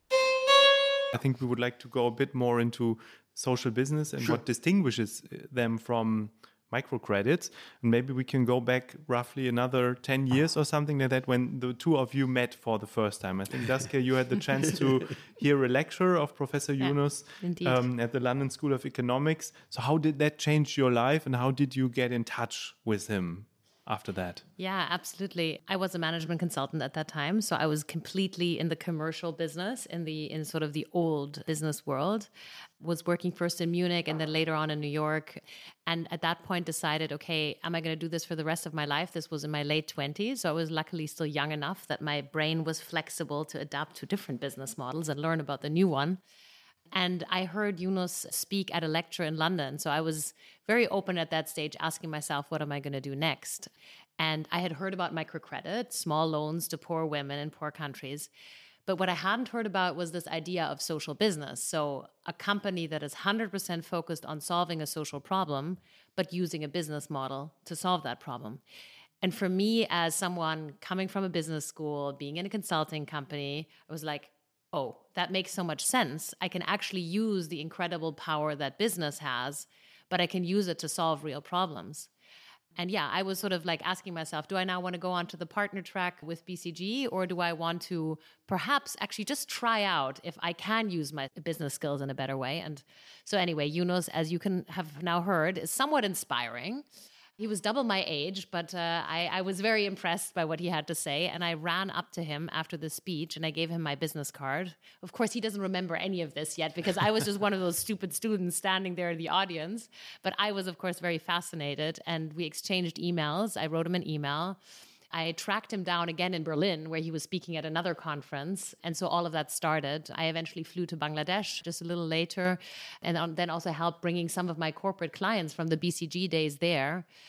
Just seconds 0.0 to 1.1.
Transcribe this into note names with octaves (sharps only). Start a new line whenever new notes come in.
C5
C#5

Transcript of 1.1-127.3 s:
I think we would like to go a bit more into social business and sure. what distinguishes them from microcredits. And maybe we can go back roughly another 10 years or something like that when the two of you met for the first time. I think, Saskia, you had the chance to hear a lecture of Professor yeah, Yunus um, at the London School of Economics. So, how did that change your life and how did you get in touch with him? After that? Yeah, absolutely. I was a management consultant at that time, so I was completely in the commercial business in the in sort of the old business world. Was working first in Munich and then later on in New York, and at that point decided, okay, am I going to do this for the rest of my life? This was in my late 20s, so I was luckily still young enough that my brain was flexible to adapt to different business models and learn about the new one. And I heard Yunus speak at a lecture in London. So I was very open at that stage, asking myself, what am I going to do next? And I had heard about microcredit, small loans to poor women in poor countries. But what I hadn't heard about was this idea of social business. So, a company that is 100% focused on solving a social problem, but using a business model to solve that problem. And for me, as someone coming from a business school, being in a consulting company, I was like, oh, that makes so much sense. I can actually use the incredible power that business has, but I can use it to solve real problems. And yeah, I was sort of like asking myself, do I now want to go on to the partner track with BCG or do I want to perhaps actually just try out if I can use my business skills in a better way? And so, anyway, Yunus, as you can have now heard, is somewhat inspiring. He was double my age, but uh, I, I, was very impressed by what he had to say. And I ran up to him after the speech and I gave him my business card. Of course, he doesn't remember any of this yet because I was just one of those stupid students standing there in the audience. But I was, of course, very fascinated. And we exchanged emails. I wrote him an email. I tracked him down again in Berlin, where he was speaking at another conference. And so all of that started. I eventually flew to Bangladesh just a little later, and then also helped bringing some of my corporate clients from the BCG days there.